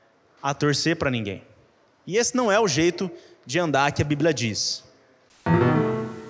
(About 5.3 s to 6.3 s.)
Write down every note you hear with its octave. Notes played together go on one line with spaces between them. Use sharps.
E2
A#2
B2
D#3
A3